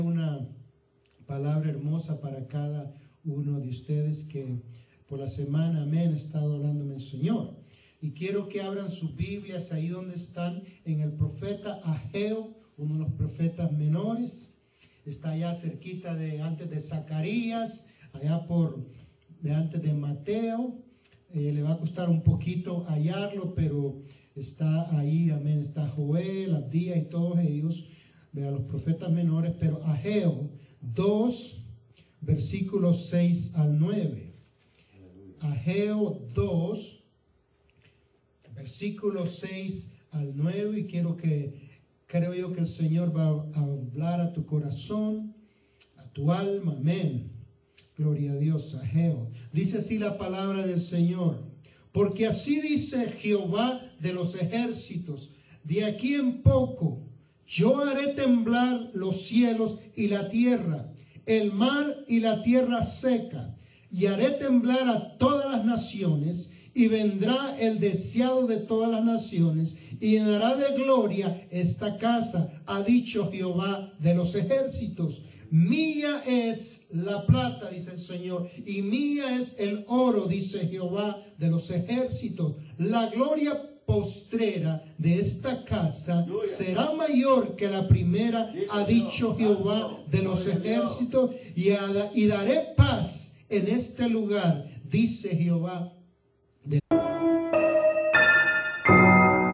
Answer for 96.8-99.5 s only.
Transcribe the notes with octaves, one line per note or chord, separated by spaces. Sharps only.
E4
D#5 E7
F6 A6 D#7
B1 D#6 C7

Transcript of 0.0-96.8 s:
una palabra hermosa para cada uno de ustedes que por la semana, amén, ha estado hablándome el Señor. Y quiero que abran sus Biblias ahí donde están, en el profeta Ageo, uno de los profetas menores. Está allá cerquita de antes de Zacarías, allá por de antes de Mateo. Eh, le va a costar un poquito hallarlo, pero está ahí, amén. Está Joel, Abdía y todos ellos, vea los profetas menores, pero Ageo 2, versículos 6 al 9. Ageo 2, versículos 6 al 9 y quiero que, creo yo que el Señor va a hablar a tu corazón, a tu alma, amén. Gloria a Dios, a. Dice así la palabra del Señor. Porque así dice Jehová de los ejércitos, de aquí en poco yo haré temblar los cielos y la tierra, el mar y la tierra seca, y haré temblar a todas las naciones, y vendrá el deseado de todas las naciones y llenará de gloria esta casa, ha dicho Jehová de los ejércitos. Mía es la plata, dice el Señor, y mía es el oro, dice Jehová de los ejércitos. La gloria postrera de esta casa será mayor que la primera, ha dicho Jehová de los ejércitos, y, y daré paz en este lugar, dice Jehová de